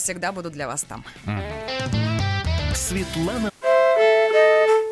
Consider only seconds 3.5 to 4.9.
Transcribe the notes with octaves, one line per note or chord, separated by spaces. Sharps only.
C5 E5
A4
A4 D#5
A4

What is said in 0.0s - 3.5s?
всегда будут для вас там. Светлана